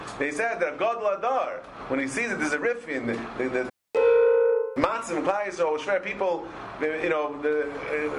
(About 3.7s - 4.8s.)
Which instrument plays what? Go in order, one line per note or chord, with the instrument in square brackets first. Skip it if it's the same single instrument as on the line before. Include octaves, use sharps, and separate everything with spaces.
[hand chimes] A4 A#4 C5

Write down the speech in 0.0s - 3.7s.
They said that God Ladar, when he sees that there's a rifin, the, the, the